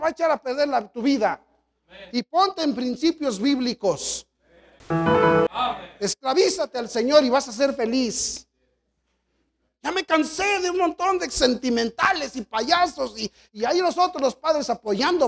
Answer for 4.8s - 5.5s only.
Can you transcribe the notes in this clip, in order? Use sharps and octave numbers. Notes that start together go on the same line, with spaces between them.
E3
G2 B4
A4
E3 B4
A4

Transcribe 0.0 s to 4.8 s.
va a echar a perder la, tu vida. Y ponte en principios bíblicos.